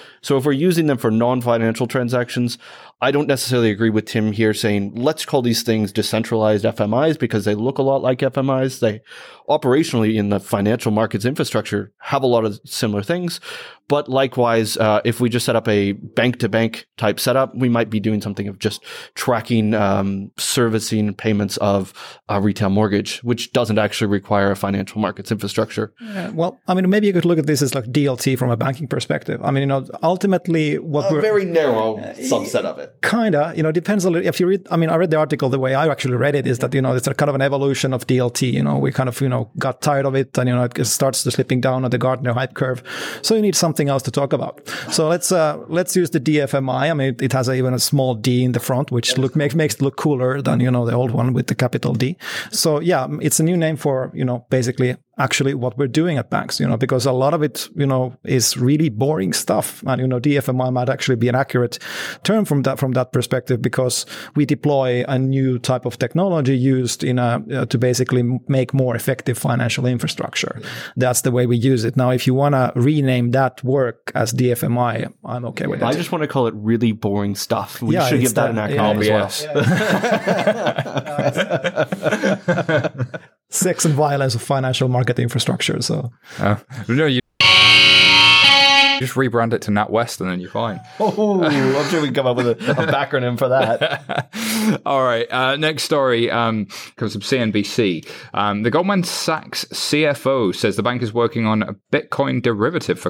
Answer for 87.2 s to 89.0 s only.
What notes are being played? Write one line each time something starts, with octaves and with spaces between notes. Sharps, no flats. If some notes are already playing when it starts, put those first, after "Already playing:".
A#4 C#5
C#4